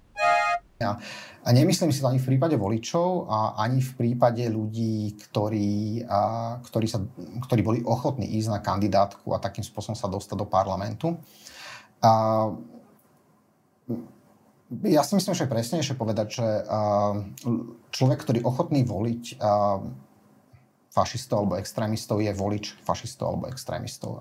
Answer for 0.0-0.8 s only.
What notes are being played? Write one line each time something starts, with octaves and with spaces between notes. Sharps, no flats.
D#5 F5 G#5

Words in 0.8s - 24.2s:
A, a nemyslím si to ani v prípade voličov a ani v prípade ľudí, ktorí, a, ktorí, sa, ktorí boli ochotní ísť na kandidátku a takým spôsobom sa dostať do parlamentu. A, ja si myslím, že je presnejšie povedať, že človek, ktorý ochotný voliť fašistov alebo extrémistov je volič fašistov alebo extrémistov.